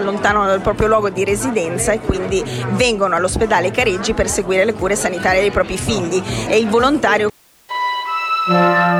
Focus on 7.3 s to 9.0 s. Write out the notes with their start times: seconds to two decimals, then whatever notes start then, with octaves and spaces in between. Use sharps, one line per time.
7.71 B5
8.09 E6
8.48 F3 D5